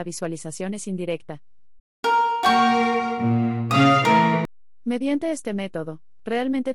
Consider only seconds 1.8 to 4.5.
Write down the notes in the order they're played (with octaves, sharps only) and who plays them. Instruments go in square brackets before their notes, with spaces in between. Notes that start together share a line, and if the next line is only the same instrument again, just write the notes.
[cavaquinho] A#4
[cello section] A#3 A#4 [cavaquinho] F#4 G5 C#6
[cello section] A#2
[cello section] C#3 F5 [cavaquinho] D#6
[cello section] E3 A3 [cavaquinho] A#4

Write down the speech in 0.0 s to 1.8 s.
la visualización es indirecta.